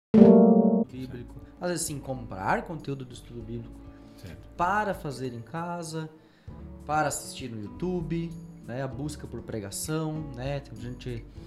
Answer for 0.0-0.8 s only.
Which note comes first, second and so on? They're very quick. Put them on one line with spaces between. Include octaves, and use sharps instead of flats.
A3 G3 A#3 F#3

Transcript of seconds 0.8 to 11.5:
bíblico, às vezes sim comprar conteúdo do estudo bíblico certo. para fazer em casa, para assistir no YouTube, né, a busca por pregação, né, tem gente